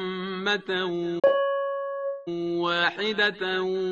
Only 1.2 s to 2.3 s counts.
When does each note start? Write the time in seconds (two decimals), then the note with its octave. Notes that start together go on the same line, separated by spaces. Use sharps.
1.24 C#5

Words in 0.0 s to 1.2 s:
أمة